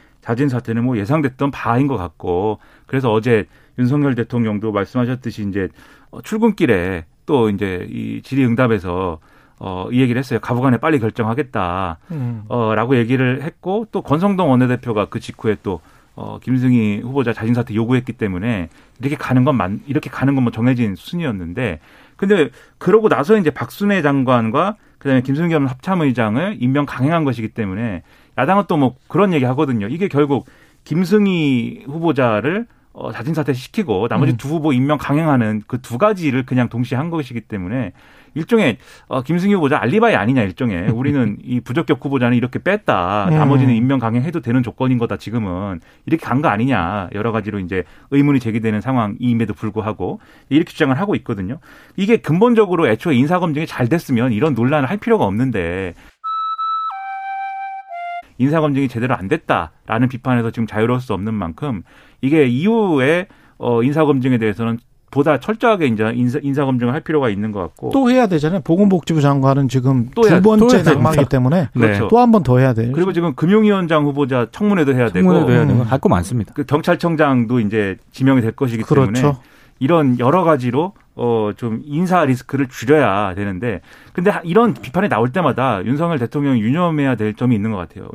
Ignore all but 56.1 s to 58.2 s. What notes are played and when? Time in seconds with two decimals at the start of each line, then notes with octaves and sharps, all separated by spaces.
56.24 E6
56.58 E6
56.91 G5
57.90 F5